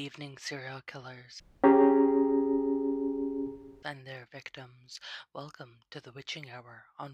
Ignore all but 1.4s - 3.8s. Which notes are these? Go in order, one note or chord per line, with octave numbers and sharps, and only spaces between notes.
C#4 G4 G#4 A#5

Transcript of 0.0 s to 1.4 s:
evening, serial killers